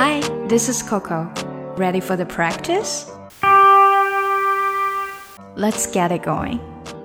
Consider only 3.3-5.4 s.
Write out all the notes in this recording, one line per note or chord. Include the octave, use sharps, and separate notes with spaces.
G4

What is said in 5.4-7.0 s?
Let's get it going.